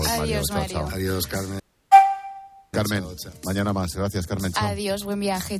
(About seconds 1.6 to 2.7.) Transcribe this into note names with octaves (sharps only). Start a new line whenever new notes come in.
G5